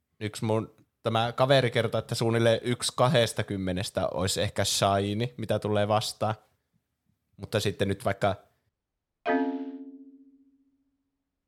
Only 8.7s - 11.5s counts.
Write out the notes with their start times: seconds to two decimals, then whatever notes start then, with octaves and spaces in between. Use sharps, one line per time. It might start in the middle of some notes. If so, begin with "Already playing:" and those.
9.26 C4 C#4 F4 A4 D#5 F5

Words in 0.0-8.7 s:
Yksi mun, tämä kaveri kertoi, että suunnilleen yksi kahdesta kymmenestä olisi ehkä shiny, mitä tulee vastaan. Mutta sitten nyt vaikka